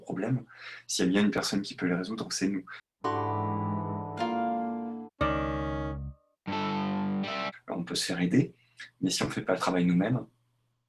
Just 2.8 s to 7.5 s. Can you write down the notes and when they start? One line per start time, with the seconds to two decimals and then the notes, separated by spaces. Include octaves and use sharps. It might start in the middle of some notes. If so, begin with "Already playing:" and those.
3.04 G#2 D3 E3 G#3 E4 F#4 G4 C6
4.17 A#3 F4 A#4 F5
5.21 C#2 D#3 C#4 D5
6.48 G2 A4
7.24 G3 E5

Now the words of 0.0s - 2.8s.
problèmes. S'il y a bien une personne qui peut les résoudre, c'est nous.